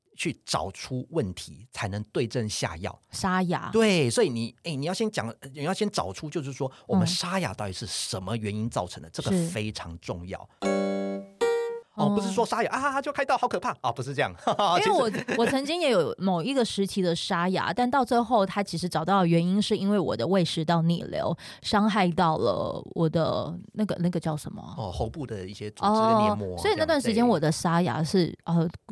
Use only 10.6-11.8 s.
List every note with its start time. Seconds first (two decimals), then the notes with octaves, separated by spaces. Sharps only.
10.62 G2 C#5
11.41 G4 A#4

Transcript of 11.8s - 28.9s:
哦，不是说沙哑啊就开刀好可怕啊、哦，不是这样。因为我我曾经也有某一个时期的沙哑，但到最后他其实找到的原因是因为我的胃食道逆流伤害到了我的那个那个叫什么哦喉部的一些组织的黏膜，哦、所以那段时间我的沙哑是呃，